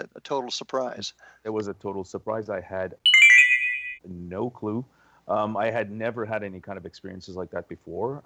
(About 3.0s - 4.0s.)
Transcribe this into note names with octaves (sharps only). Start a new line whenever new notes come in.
F#7
C7
D7
B6
D#7